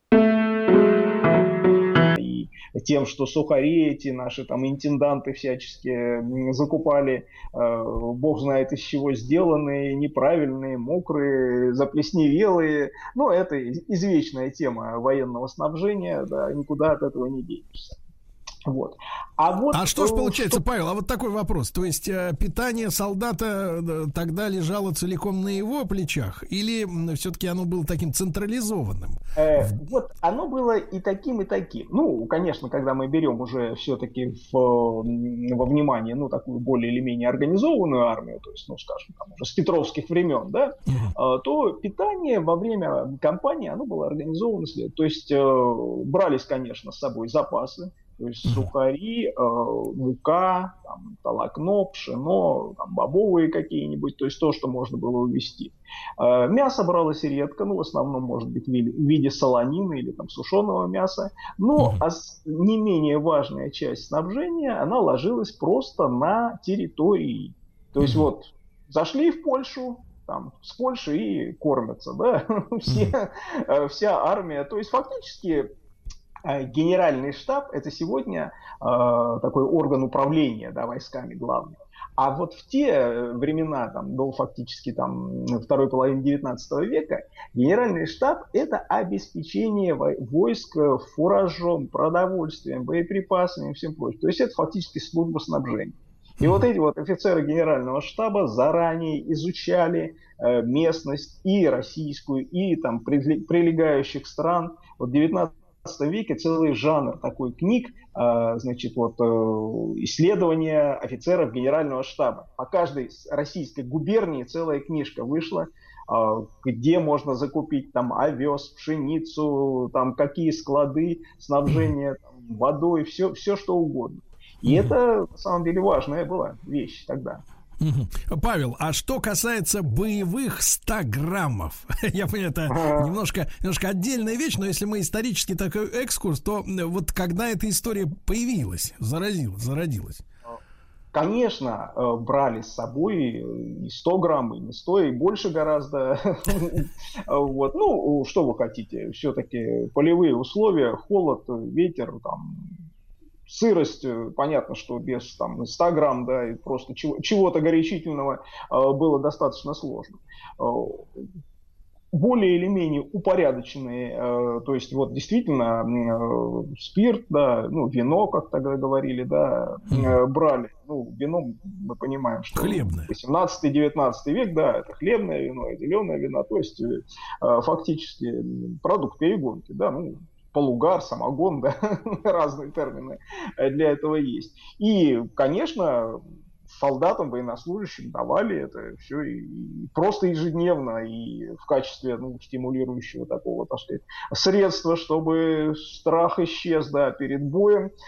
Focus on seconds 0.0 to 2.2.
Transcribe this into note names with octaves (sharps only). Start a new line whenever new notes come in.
A3
F#3
G#3
E3
F#3
F#3
E3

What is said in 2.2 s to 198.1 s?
и тем, что сухари эти наши там интенданты всячески закупали, э, бог знает из чего сделанные, неправильные, мокрые, заплесневелые. Ну, это извечная тема военного снабжения, да, никуда от этого не денешься. Вот. А, вот, а что ж получается, что... Павел, а вот такой вопрос. То есть э, питание солдата э, тогда лежало целиком на его плечах? Или все-таки оно было таким централизованным? Э, вот оно было и таким, и таким. Ну, конечно, когда мы берем уже все-таки в, во внимание, ну, такую более или менее организованную армию, то есть, ну, скажем, там, уже с петровских времен, да, uh то питание во время кампании, оно было организовано. То есть, э, брались, конечно, с собой запасы, то есть сухари, э, мука, там, толокно, пшено, там, бобовые какие-нибудь, то есть то, что можно было увезти. Э, мясо бралось редко, ну, в основном, может быть, в виде солонины или там сушеного мяса. Но а не менее важная часть снабжения, она ложилась просто на территории. То есть вот зашли в Польшу, там, с Польши и кормятся, да, все, э, вся армия. То есть фактически генеральный штаб это сегодня э, такой орган управления да, войсками главный. А вот в те времена, там, до фактически там, второй половины 19 века, генеральный штаб– это обеспечение войск фуражом, продовольствием, боеприпасами и всем прочим. То есть это фактически служба снабжения. И вот эти вот офицеры генерального штаба заранее изучали э, местность и российскую, и там прилегающих стран. Вот 19 веке целый жанр такой книг, а, значит, вот э, исследования офицеров генерального штаба. По каждой российской губернии целая книжка вышла, а, где можно закупить там овес, пшеницу, там какие склады, снабжение там, водой, все, все что угодно. И это, на самом деле, важная была вещь тогда. Павел, а что касается боевых 100 граммов, я понимаю, это немножко, немножко отдельная вещь, но если мы исторически такой экскурс, то вот когда эта история появилась, заразилась, зародилась? Конечно, э, брали с собой и 100 грамм, и не 100, и больше гораздо. вот. Ну, что вы хотите, все-таки полевые условия, холод, ветер, там, сырость, э, понятно, что без там 100 грамм, да, и просто чего- чего-то горячительного э, было достаточно сложно. Э, более или менее упорядоченные, то есть вот действительно спирт, да, ну вино, как тогда говорили, да, брали. Ну, вино мы понимаем, что хлебное. 18-19 век, да, это хлебное вино, зеленое вино, то есть фактически продукт перегонки, да, ну, полугар, самогон, да, разные термины для этого есть. И, конечно, солдатам, военнослужащим давали это все и, и просто ежедневно и в качестве ну, стимулирующего такого, так сказать, средства, чтобы страх исчез, да, перед боем,